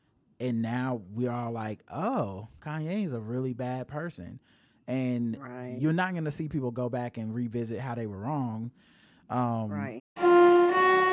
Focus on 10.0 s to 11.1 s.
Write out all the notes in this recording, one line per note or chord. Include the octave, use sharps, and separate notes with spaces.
F4
F#4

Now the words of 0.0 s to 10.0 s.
and now we're all like, "Oh, Kanye's a really bad person." And Right. you're not going to see people go back and revisit how they were wrong. Um Right.